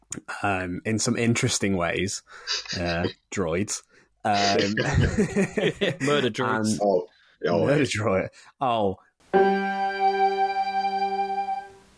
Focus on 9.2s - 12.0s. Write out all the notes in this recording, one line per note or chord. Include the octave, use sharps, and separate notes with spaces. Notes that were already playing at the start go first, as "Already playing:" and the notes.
G3 G5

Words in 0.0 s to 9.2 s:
Um, in some interesting ways. Uh, droids. Um, Murder droids. and- Oh, oh murder droid. Oh,